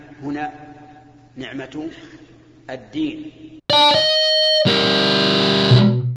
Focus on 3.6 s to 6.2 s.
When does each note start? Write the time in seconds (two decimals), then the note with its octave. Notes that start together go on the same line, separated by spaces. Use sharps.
3.70 D5 A5
3.95 D#5
4.67 G3 A#4
5.71 B2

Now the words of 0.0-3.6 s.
هنا نعمة الدين